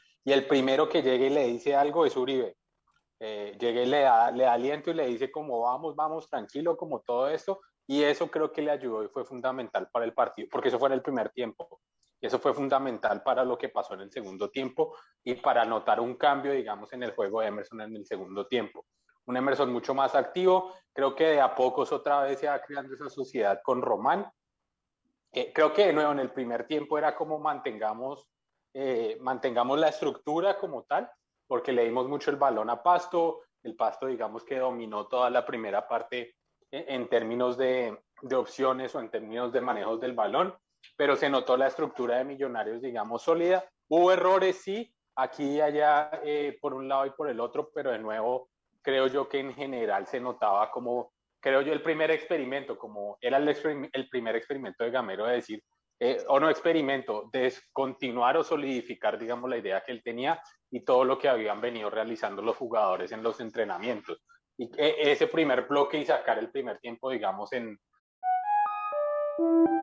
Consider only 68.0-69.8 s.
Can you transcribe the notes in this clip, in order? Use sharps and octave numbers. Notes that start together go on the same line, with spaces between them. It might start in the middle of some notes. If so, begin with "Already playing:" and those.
F#5
G#5
D#6
D5
E4
G5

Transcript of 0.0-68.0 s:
Y el primero que llega y le dice algo es Uribe. Eh, llega y le da, le da aliento y le dice como vamos, vamos, tranquilo, como todo esto. Y eso creo que le ayudó y fue fundamental para el partido, porque eso fue en el primer tiempo. Y eso fue fundamental para lo que pasó en el segundo tiempo y para notar un cambio, digamos, en el juego de Emerson en el segundo tiempo un Emerson mucho más activo. Creo que de a pocos otra vez se va creando esa sociedad con Román. Creo que de nuevo en el primer tiempo era como mantengamos, eh, mantengamos la estructura como tal, porque le dimos mucho el balón a Pasto. El Pasto, digamos que dominó toda la primera parte en, términos de, de opciones o en términos de manejos del balón, pero se notó la estructura de Millonarios, digamos, sólida. Hubo errores, sí, aquí y allá, eh, por un lado y por el otro, pero de nuevo creo yo que en general se notaba como, creo yo, el primer experimento, como era el, el primer experimento de Gamero de decir, eh, o no experimento, descontinuar o solidificar, digamos, la idea que él tenía y todo lo que habían venido realizando los jugadores en los entrenamientos. Y ese primer bloque y sacar el primer tiempo, digamos, en,